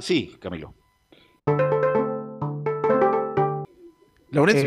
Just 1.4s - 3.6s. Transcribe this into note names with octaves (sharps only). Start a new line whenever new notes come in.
D3 A4
C5
A4
C5
A3 C4 A4
D3
A4
A4
A3 C4 C5
G4
A4
D3 G4